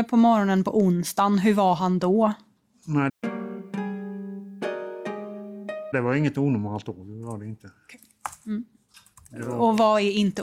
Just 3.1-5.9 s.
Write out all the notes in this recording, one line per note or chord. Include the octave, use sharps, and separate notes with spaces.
F#3 G3 A#3
G3 G#4
F#4 G#4 A#4 D5 D#5
G#3 G4 D#5
D#5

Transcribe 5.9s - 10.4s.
det var inget onormalt då, det var det inte. Mm. Det var, Och vad är inte